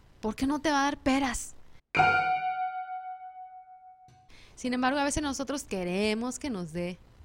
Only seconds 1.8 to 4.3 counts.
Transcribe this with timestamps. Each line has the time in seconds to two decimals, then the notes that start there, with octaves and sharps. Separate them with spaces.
1.95 F#5 F6 D7